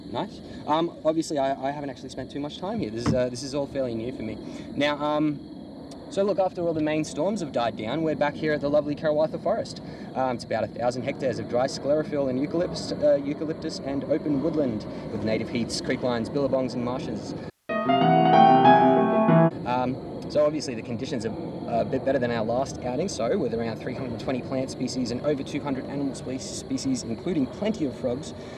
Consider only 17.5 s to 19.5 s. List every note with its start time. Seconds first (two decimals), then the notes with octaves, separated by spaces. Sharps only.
17.69 A3 D#5
17.85 C3 F5
18.01 E3 F#5
18.17 A3
18.25 F#5
18.33 A3 G5
18.49 C3
18.64 C3 G#5
18.81 C3
18.96 A3
19.13 A3
19.28 E3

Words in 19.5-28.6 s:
Um, so obviously the conditions are a bit better than our last outing. So with around 320 plant species and over 200 animal species, including plenty of frogs,